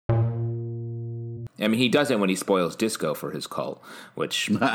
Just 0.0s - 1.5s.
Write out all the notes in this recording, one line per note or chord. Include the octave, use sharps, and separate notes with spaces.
A#2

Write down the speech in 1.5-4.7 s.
I mean, he doesn't when he spoils disco for his cult, which